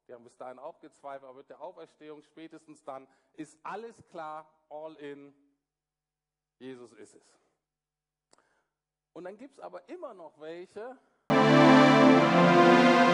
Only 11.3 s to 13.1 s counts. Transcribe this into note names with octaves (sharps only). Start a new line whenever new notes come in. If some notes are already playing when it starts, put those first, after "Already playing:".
Already playing: D3 A3 C4 E4 D5
F3 B3 F4 C5
C5